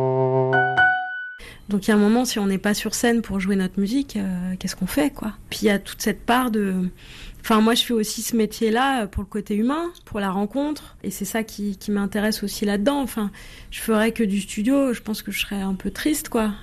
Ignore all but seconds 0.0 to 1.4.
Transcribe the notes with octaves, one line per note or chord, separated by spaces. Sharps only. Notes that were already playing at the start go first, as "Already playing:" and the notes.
Already playing: C3
F#5 F#6
F#5 F#6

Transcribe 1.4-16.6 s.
Donc il y a un moment, si on n'est pas sur scène pour jouer notre musique, euh, qu'est-ce qu'on fait, quoi? Puis il y a toute cette part de... Enfin, moi, je fais aussi ce métier-là pour le côté humain, pour la rencontre, et c'est ça qui, qui m'intéresse aussi là-dedans. Enfin, je ferais que du studio, je pense que je serais un peu triste, quoi.